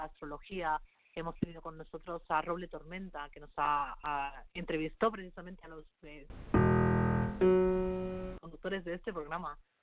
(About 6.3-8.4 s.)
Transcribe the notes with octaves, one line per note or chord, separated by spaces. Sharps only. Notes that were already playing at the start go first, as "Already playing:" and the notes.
E1
F#3